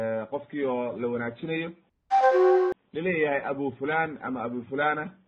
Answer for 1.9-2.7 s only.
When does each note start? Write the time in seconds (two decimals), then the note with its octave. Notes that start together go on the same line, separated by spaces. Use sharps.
2.11 G5
2.22 C5
2.33 F#4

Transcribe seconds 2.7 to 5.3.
la leeyahay abu fulan ama abu fulana